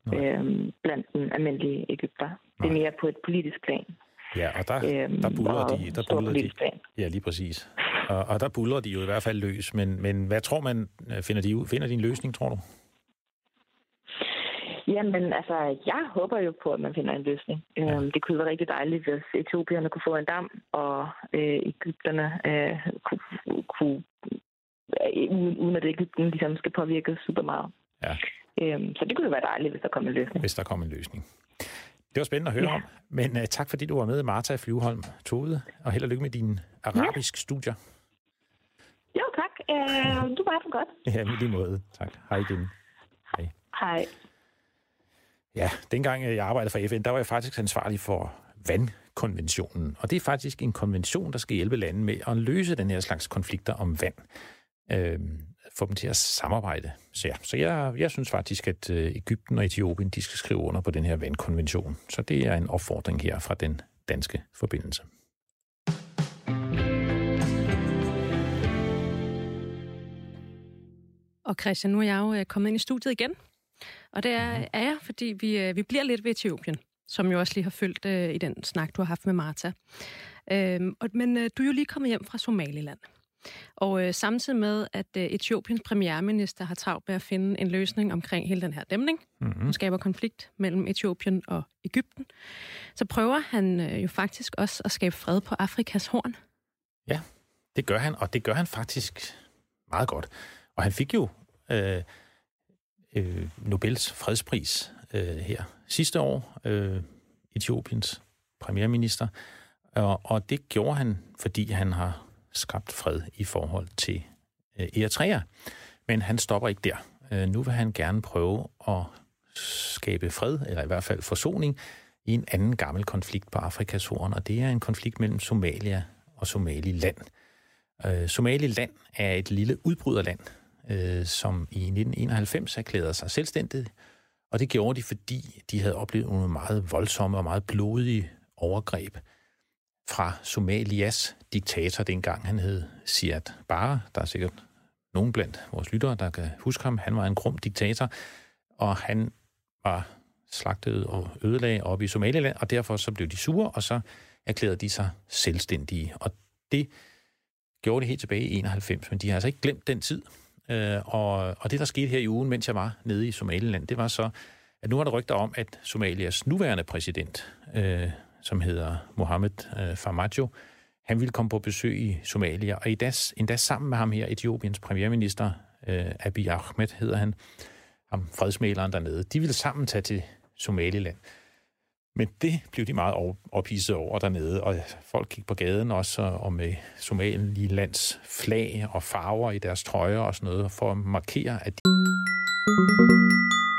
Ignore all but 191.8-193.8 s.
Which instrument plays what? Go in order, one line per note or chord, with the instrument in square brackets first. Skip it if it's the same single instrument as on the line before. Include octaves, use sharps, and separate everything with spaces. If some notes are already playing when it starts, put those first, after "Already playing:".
[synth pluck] F#3 [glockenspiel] F6
[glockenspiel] F6
B6
F6
[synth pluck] G#3 [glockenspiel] D#6
[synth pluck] F#3
[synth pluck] G#3 [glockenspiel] B6
[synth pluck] F#3 A#3
[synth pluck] F#3 A#3 [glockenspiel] B6
[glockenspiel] B6
D#6